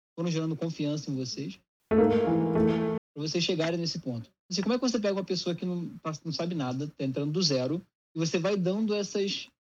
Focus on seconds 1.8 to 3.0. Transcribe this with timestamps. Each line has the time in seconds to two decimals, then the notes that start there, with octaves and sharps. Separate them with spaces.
1.91 A3
1.98 G#2 A#3
2.27 E3
2.55 E3 A3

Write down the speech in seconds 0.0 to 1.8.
foram gerando confiança em vocês,